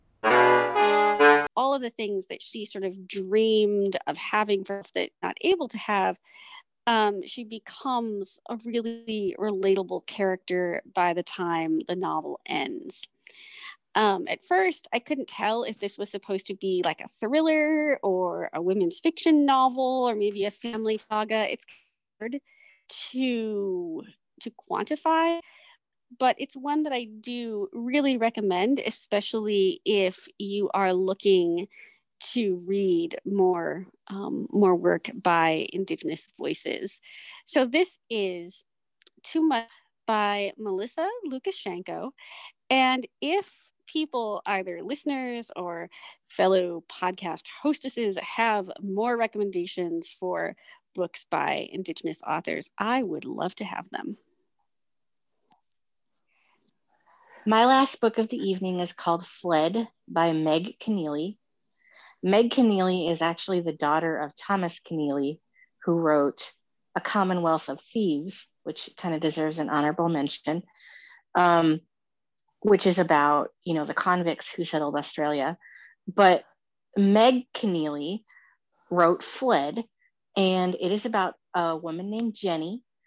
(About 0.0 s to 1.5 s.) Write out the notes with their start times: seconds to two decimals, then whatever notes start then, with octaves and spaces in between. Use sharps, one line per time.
0.23 A2
0.28 B2 D4 G#4 B4 D5 F5
0.74 G#3 D4 G#4
1.19 D3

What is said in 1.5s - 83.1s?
all of the things that she sort of dreamed of having for that not able to have um, she becomes a really relatable character by the time the novel ends. Um, at first, I couldn't tell if this was supposed to be like a thriller or a women's fiction novel or maybe a family saga. It's hard to to quantify, but it's one that I do really recommend, especially if you are looking to read more um, more work by Indigenous voices. So this is Too Much by Melissa Lucashenko. And if people, either listeners or fellow podcast hostesses, have more recommendations for books by Indigenous authors, I would love to have them. My last book of the evening is called Fled by Meg Keneally. Meg Keneally is actually the daughter of Thomas Keneally, who wrote A Commonwealth of Thieves, which kind of deserves an honorable mention, um, which is about, you know, the convicts who settled Australia. But Meg Keneally wrote Fled, and it is about a woman named Jenny